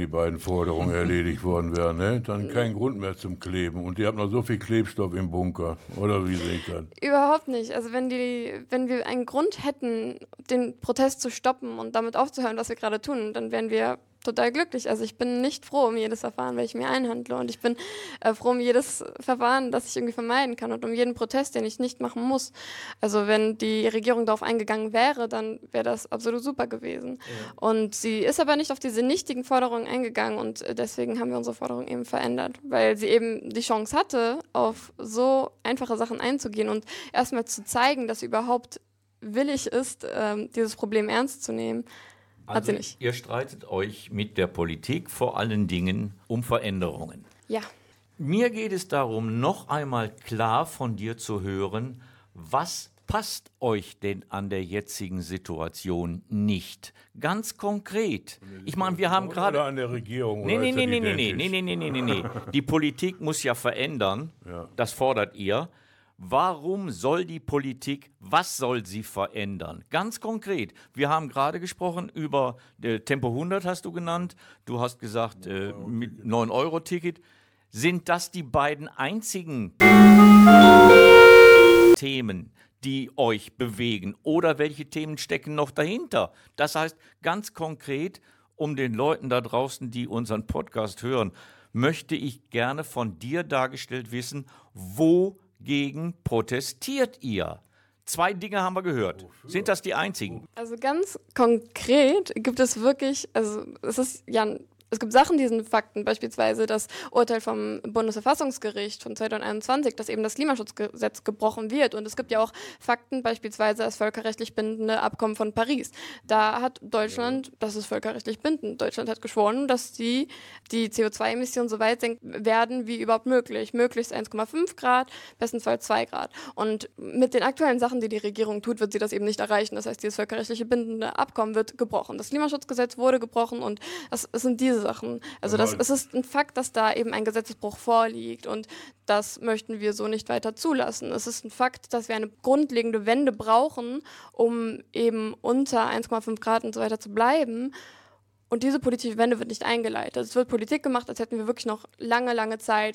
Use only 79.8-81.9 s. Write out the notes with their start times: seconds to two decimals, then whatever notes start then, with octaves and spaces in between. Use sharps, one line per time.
79.81 A2 G3 G#3 F#4
80.18 G#4
80.47 G2 A3 F5
80.61 F#4 A#5
80.90 A#4 C5
81.56 F4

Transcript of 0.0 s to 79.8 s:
die beiden Forderungen erledigt worden wären. Ne? Dann kein Grund mehr zum Kleben. Und ihr habt noch so viel Klebstoff im Bunker. Oder wie sehe ich das? Überhaupt nicht. Also wenn, die, wenn wir einen Grund hätten, den Protest zu stoppen und damit aufzuhören, was wir gerade tun, dann wären wir total glücklich. Also ich bin nicht froh um jedes Verfahren, weil ich mir einhandle. Und ich bin äh, froh um jedes Verfahren, das ich irgendwie vermeiden kann und um jeden Protest, den ich nicht machen muss. Also wenn die Regierung darauf eingegangen wäre, dann wäre das absolut super gewesen. Ja. Und sie ist aber nicht auf diese nichtigen Forderungen eingegangen und äh, deswegen haben wir unsere Forderung eben verändert, weil sie eben die Chance hatte, auf so einfache Sachen einzugehen und erstmal zu zeigen, dass sie überhaupt willig ist, ähm, dieses Problem ernst zu nehmen. Hat sie also, nicht. Ihr streitet euch mit der Politik vor allen Dingen um Veränderungen. Ja. Mir geht es darum, noch einmal klar von dir zu hören, was passt euch denn an der jetzigen Situation nicht? Ganz konkret. Ich meine, wir haben gerade. Oder an der Regierung. Nee, nee, nee, nee, nee, nee, nee, nee, nee, nee, nee. Die Politik muss ja verändern. Ja. Das fordert ihr. Warum soll die Politik, was soll sie verändern? Ganz konkret, wir haben gerade gesprochen über äh, Tempo 100, hast du genannt. Du hast gesagt, äh, mit 9-Euro-Ticket. Sind das die beiden einzigen